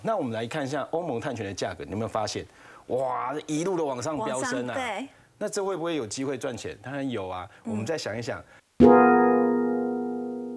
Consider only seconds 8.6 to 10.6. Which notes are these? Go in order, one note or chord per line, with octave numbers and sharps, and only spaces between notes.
B3 F4 G#4 A#4